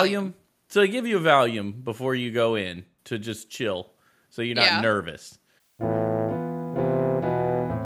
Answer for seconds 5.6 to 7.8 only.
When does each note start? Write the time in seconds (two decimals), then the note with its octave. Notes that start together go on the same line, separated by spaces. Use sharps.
5.81 A2 E3 B3 F4
6.29 E3 B3 F4
6.75 C3 E3 B3 F4
7.22 B2 E3 B3 F4
7.70 A2 C4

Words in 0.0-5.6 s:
Valium. So they give you a Valium before you go in to just chill, so you're not Yeah. nervous.